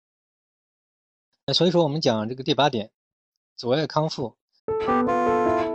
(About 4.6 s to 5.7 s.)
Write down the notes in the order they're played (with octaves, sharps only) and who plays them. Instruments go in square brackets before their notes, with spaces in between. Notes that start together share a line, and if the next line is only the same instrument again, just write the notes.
[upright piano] A4
[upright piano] B3 [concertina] G4
[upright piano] B3 [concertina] F4
[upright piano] A4
E4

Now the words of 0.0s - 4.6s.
所以说，我们讲这个第八点，阻碍康复。